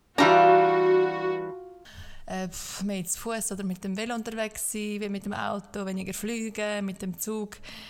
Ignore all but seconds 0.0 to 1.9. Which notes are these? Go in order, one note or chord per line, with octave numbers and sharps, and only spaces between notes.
E3 G3 D4 F4 F#4 A#5